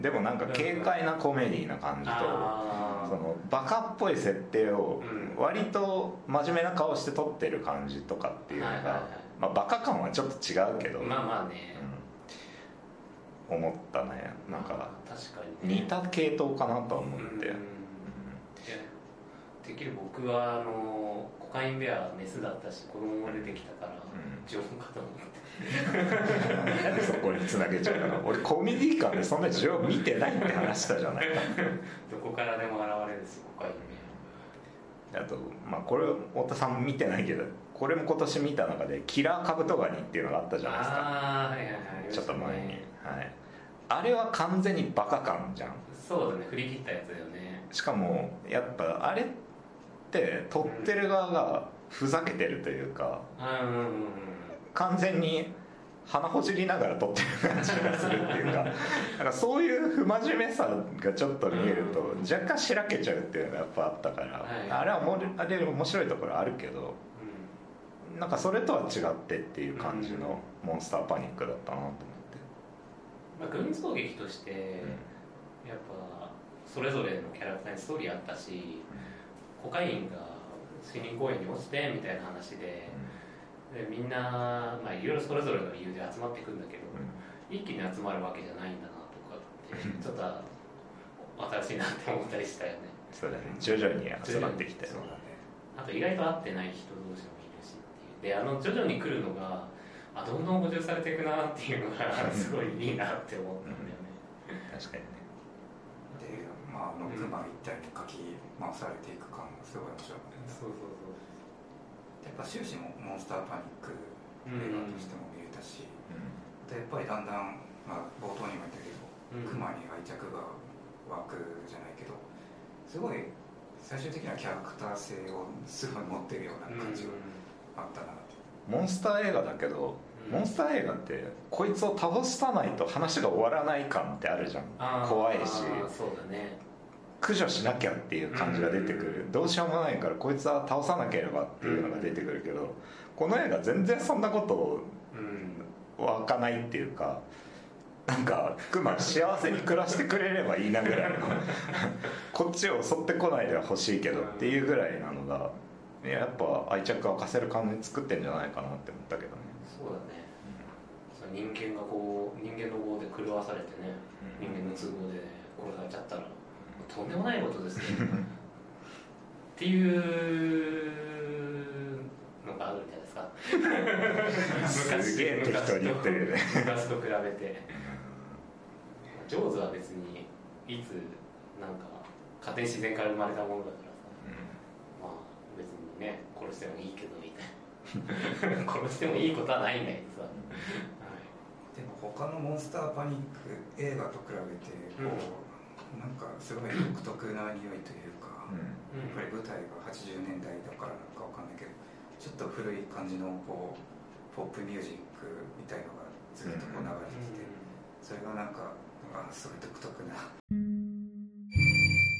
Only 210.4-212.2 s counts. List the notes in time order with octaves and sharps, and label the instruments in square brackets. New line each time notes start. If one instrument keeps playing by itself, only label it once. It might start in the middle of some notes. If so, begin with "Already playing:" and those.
[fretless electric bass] G#3
[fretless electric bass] G2 C3 D#3 [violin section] D7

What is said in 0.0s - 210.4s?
でもなんか軽快なコメディな感じとあそのバカっぽい設定をうん。割と真面目な顔して撮ってる感じとかっていうのが、はいはいはいまあバカ感はちょっと違うけど、まあまあね、うん。思ったね。なんか確かに、ね、似た系統かなとは思って、うん。いやてっきり僕はあのコカインベアはメスだったし子供が出てきたから、ん。ジョンかと思って。なんでそこにつなげちゃうの？俺コメディ感でそんな需要見てないって話したじゃない？かどこからでも現れるですよコカインベあとまあこれ太田さん見てないけどこれも今年見た中で「キラーカブトガニ」っていうのがあったじゃないですか。ああはいはいはい。ちょっと前に、はい、あれは完全にバカ感じゃん。そうだね振り切ったやつだよね。しかもやっぱあれって撮ってる側がふざけてるというかうんうんうんうん。完全に鼻ほじりながら撮ってる感じがするっていうかなんかそういう不真面目さがちょっと見えると若干しらけちゃうっていうのがやっぱあったから、はいあれはもあれ面白いところあるけどなんかそれとは違ってっていう感じのモンスターパニックだったなと思って。まあ、群像劇としてやっぱそれぞれのキャラクターにストーリーあったしコカインが森林公園に落ちてみたいな話ででみんな、まあ、いろいろそれぞれの理由で集まってくんだけど、一気に集まるわけじゃないんだなとかって ちょっと新しいなって思ったりしたよね。そうだね。徐々に集まってきてそうだね。あと意外と会ってない人同士もいるしっていうであの徐々に来るのがあどんどん補充されていくなっていうのがすごいいいなって思ったんだよね。確かにね。でまああのクマ一体にかき回されていく感がすごい面白かったですそうそう。やっぱ終始もモンスターパニック映画としても見れたし、でやっぱりだんだん、まあ、冒頭にも言ったけど、うん。クマに愛着が湧くじゃないけどすごい最終的なキャラクター性をすごい持ってるようなそう感じがあったなって、モンスター映画だけど、うん。モンスター映画ってこいつを倒さないと話が終わらない感ってあるじゃん。怖いし。そうだね。駆除しなきゃっていう感じが出てくる、どうしようもないからこいつは倒さなければっていうのが出てくるけど、この映画全然そんなことうん湧かないっていうかなんかクマ幸せに暮らしてくれればいいなぐらいの。こっちを襲ってこないでは欲しいけどっていうぐらいなのがいややっぱ愛着沸かせる感じ作ってんじゃないかなって思ったけどね。そうだね、その人間がこう人間の業で狂わされてね、うん。人間の都合で殺されちゃったらとんでもないことですよ っていうのがあるんじゃないですか。すげえ適当に言ってるよね。昔と比べて。ジョーズは別にいつなんか勝手に自然から生まれたものだからね殺してもいいけどみたいな。殺してもいいことはないんだけどさ、はい。でも他のモンスターパニック映画と比べてこう、なんかすごい独特な匂いというか、うん。やっぱり舞台が80年代だからなのかわかんないけど ちょっと古い感じのこうポップミュージックみたいのがずっとこう流れてきて、それがなんかあすごい独特な